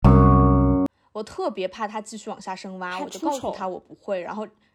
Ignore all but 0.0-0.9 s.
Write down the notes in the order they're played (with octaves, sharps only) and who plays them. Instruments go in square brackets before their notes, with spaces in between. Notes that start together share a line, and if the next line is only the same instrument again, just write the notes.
[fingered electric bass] C2 [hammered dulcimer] F#2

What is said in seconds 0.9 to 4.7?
我特别怕他继续往下深挖，我就告诉他我不会，然后